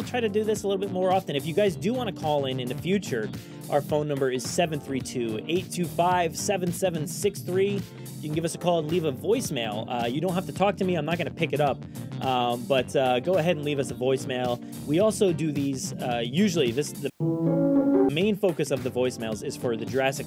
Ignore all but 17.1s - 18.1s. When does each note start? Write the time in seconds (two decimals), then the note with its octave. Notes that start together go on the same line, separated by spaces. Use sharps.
17.20 E3
17.46 C#4
17.76 C#4
17.94 G4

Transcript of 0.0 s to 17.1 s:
try to do this a little bit more often. If you guys do want to call in in the future, our phone number is 732 825 7763. You can give us a call and leave a voicemail. Uh, you don't have to talk to me, I'm not going to pick it up. Um, but uh, go ahead and leave us a voicemail. We also do these, uh, usually, this the